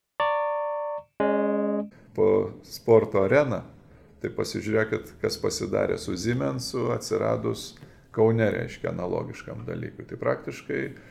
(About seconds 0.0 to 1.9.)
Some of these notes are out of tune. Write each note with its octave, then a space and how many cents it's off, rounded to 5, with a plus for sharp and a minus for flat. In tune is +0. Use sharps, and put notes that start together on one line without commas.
D5 +0 A#5 -35 C#6 +0
G#3 +0 C#4 +0 D5 +45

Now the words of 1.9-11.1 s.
po sporto areną, tai pasižiūrėkit, kas pasidarė su Ziemensu atsiradus Kaune, reiškia, analogiškam dalykui. Tai praktiškai